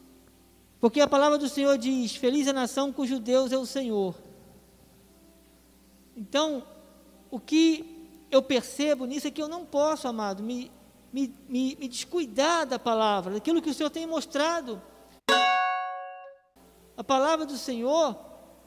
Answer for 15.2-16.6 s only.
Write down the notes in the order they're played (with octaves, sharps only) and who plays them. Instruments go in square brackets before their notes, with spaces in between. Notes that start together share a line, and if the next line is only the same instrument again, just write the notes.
[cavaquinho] C#5 F#5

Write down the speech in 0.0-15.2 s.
Porque a palavra do Senhor diz: Feliz a nação cujo Deus é o Senhor. Então, o que eu percebo nisso é que eu não posso, amado, me, me, me, me descuidar da palavra, daquilo que o Senhor tem mostrado.